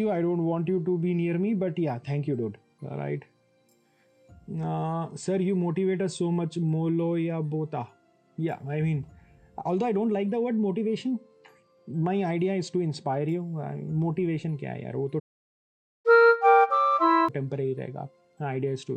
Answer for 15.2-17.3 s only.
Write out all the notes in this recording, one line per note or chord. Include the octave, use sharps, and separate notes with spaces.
A#4 E6 F6
A#4 G5 D6
C#5 D6 E6
E4 E5 C6 E6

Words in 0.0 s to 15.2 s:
you i don't want you to be near me but yeah thank you dude. All right uh, sir you motivate us so much molo ya bota. Yeah i mean although i don't like the word motivation my idea is to inspire you. Uh, motivation kya yaar? Wo to